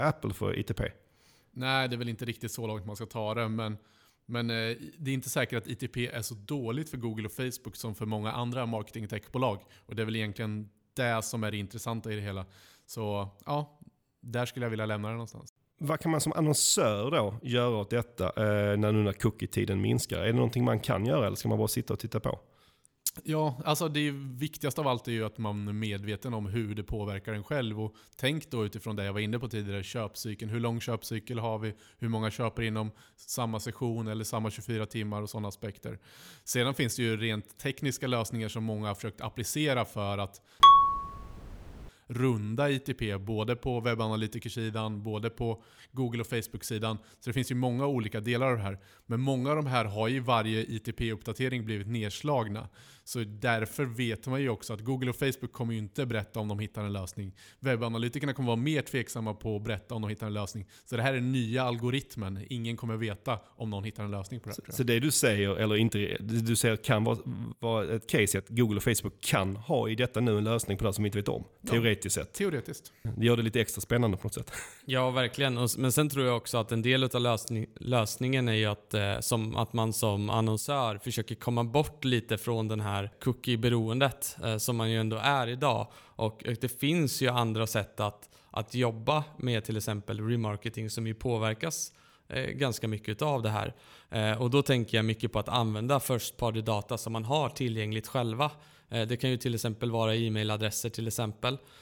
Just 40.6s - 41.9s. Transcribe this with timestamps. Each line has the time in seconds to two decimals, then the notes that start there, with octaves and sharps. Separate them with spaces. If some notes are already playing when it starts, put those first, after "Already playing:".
40.63 C#6